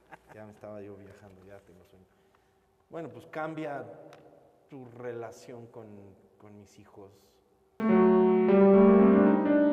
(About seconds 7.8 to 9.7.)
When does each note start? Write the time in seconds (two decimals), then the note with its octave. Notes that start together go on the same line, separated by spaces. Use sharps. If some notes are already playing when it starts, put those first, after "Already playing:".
Already playing: A3
7.89 F#3
8.48 G3
8.61 G3
8.74 A3
8.87 A#3
9.00 C4
9.12 D4
9.26 D#4
9.45 D4